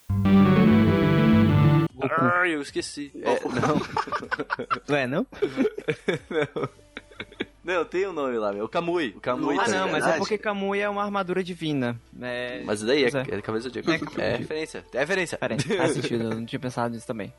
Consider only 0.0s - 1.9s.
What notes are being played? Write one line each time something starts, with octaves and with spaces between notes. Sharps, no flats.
G2
G2 G3
D3
F#3
A3
G2 E3
G2 E3
D3
A3
G2
A2 D3
E3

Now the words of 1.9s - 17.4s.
Ah, eu esqueci. É, não, Não é, não? não, tem um nome lá, meu. O Kamui. O Kamui ah, não, ligado? mas é porque Kamui é uma armadura divina. É... Mas daí é, é. é Cavaleiro do Zodíaco. É, referência. É referência. Peraí, faz sentido, eu não tinha pensado nisso também.